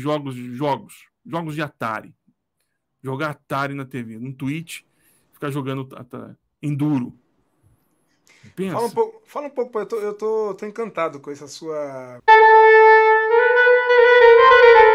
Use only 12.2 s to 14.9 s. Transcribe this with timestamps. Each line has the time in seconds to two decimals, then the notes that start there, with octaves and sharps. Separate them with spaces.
12.28 A4
12.41 A4
13.30 A#4
13.39 B4
13.56 B4
13.88 B4
13.98 A#4
14.05 B4
14.21 A#4
14.38 C5
14.50 B4
14.62 A#4
14.75 A4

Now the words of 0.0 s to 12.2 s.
jogos, jogos, jogos de Atari. Jogar Atari na TV, no Twitch, ficar jogando Enduro. Pensa. Fala um pouco, fala um pouco eu, tô, eu tô, tô, encantado com essa sua